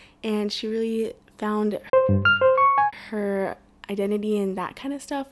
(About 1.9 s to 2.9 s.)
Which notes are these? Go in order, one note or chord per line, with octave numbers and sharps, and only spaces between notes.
C5
G2
F6
C5
C#6
G#5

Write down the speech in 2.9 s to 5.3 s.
her identity and that kind of stuff.